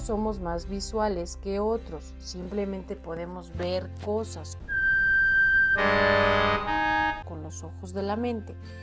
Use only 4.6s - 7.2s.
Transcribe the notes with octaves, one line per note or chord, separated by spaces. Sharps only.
G6
G2 G#3 D5 D#5
D#4 G#5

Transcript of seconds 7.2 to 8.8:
con los ojos de la mente